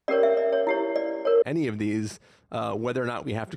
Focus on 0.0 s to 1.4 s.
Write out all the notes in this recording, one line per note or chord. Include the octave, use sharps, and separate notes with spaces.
C#4 G4 A#4 C#5 D5
E5
D5
C#5
E4 G4 C#5
D5
A#4 C#5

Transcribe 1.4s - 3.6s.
any of these uh, whether or not we have to